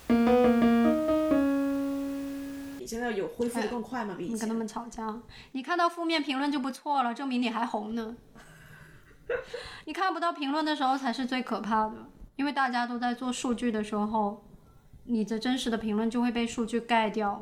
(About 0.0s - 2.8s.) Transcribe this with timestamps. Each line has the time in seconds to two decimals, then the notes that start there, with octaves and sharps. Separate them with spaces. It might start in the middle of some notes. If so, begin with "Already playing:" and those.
0.10 A#3
0.27 B3
0.44 A#3
0.62 A#3
0.84 D#4
1.08 D#4
1.31 C#4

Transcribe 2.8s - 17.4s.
你现在有恢复的更快吗？比以前？你跟他们吵架，你看到负面评论就不错了，证明你还红呢。你看不到评论的时候才是最可怕的，因为大家都在做数据的时候，你的真实的评论就会被数据盖掉。